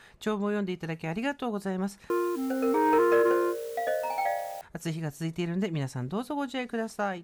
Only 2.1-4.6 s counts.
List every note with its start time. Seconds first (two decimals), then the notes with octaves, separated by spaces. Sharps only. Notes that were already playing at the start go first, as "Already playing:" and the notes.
Already playing: F4 A#4
2.36 C4
2.50 C5
2.62 A#4
2.74 D#4 G#4
2.93 A#4
2.99 F4
3.12 A#4 D5
3.24 F4
3.31 C5
3.77 F5
3.87 C5 D#5
4.03 A#5
4.10 G#5
4.18 G5
4.25 D5 F5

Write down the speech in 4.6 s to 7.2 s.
暑い日が続いているので皆さんどうぞご自愛ください。